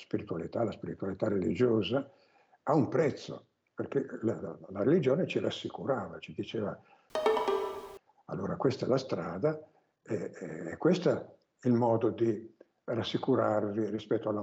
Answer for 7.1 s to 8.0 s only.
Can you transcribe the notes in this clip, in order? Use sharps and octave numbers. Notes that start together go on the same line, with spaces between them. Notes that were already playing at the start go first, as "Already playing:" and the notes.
D#5
A4
B5
G4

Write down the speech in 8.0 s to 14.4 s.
allora questa è la strada e, e questo è il modo di rassicurarvi rispetto alla